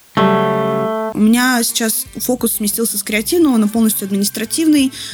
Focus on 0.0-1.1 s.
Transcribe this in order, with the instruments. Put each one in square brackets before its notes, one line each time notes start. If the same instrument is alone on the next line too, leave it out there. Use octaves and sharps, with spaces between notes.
[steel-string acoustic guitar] C#3 F#3 G3 [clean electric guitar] A3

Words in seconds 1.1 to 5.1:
У меня сейчас фокус сместился с креативного на полностью административный.